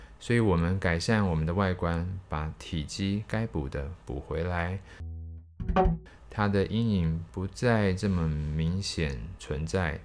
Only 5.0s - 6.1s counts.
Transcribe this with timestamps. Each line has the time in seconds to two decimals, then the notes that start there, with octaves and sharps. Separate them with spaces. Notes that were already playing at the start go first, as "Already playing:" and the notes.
Already playing: E2
5.60 F#2
5.68 E3
5.76 F#3
5.85 E3